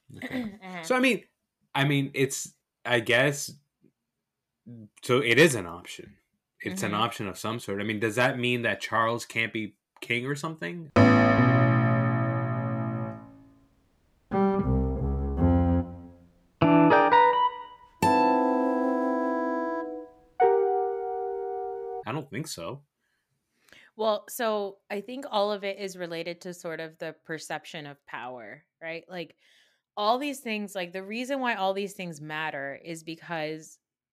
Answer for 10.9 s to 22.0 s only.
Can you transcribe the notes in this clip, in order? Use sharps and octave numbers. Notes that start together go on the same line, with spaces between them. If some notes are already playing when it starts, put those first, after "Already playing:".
A1 B3
B2
G3
C2
C#2
F2
E3 D4
G#4 A#4 D5 G5
B4 A#5
B5
C4 D#4 E4 B4 F#5 A5
G4 A#4 F#5